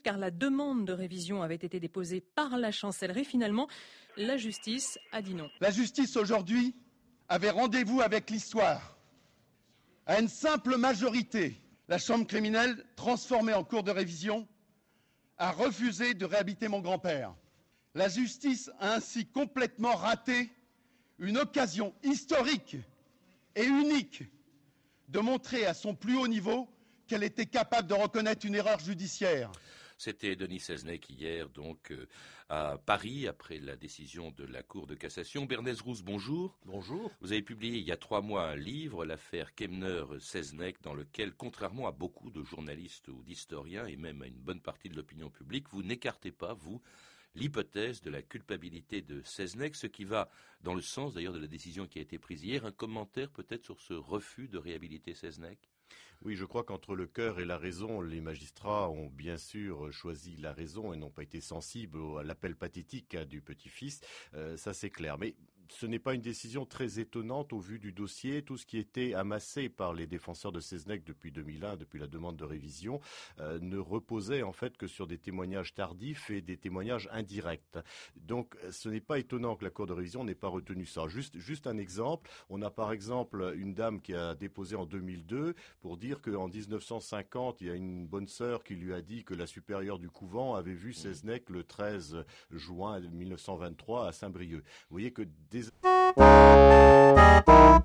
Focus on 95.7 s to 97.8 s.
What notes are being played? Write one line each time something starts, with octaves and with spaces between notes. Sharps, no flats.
F#4
C#2 C#3 G#3 D#4
A5
D#2 G3 G#4 D#5
B1 D#3 E4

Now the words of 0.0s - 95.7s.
car la demande de révision avait été déposée par la chancellerie. Finalement, la justice a dit non. La justice aujourd'hui avait rendez-vous avec l'histoire. À une simple majorité, la Chambre criminelle, transformée en cour de révision, a refusé de réhabiter mon grand-père. La justice a ainsi complètement raté une occasion historique et unique de montrer à son plus haut niveau qu'elle était capable de reconnaître une erreur judiciaire. C'était Denis Seznec hier, donc, euh, à Paris, après la décision de la Cour de cassation. Bernays Rousse, bonjour. Bonjour. Vous avez publié il y a trois mois un livre, l'affaire Kemner-Seznec, dans lequel, contrairement à beaucoup de journalistes ou d'historiens, et même à une bonne partie de l'opinion publique, vous n'écartez pas, vous, l'hypothèse de la culpabilité de Seznec, ce qui va dans le sens d'ailleurs de la décision qui a été prise hier. Un commentaire peut-être sur ce refus de réhabiliter Seznec oui, je crois qu'entre le cœur et la raison, les magistrats ont bien sûr choisi la raison et n'ont pas été sensibles à l'appel pathétique hein, du petit-fils. Euh, ça, c'est clair. Mais ce n'est pas une décision très étonnante au vu du dossier. Tout ce qui était amassé par les défenseurs de Seznec depuis 2001, depuis la demande de révision, euh, ne reposait en fait que sur des témoignages tardifs et des témoignages indirects. Donc, ce n'est pas étonnant que la Cour de révision n'ait pas retenu ça. Juste, juste un exemple. On a par exemple une dame qui a déposé en 2002 pour dire qu'en 1950, il y a une bonne sœur qui lui a dit que la supérieure du couvent avait vu Seznec le 13 juin 1923 à Saint-Brieuc. Vous voyez que des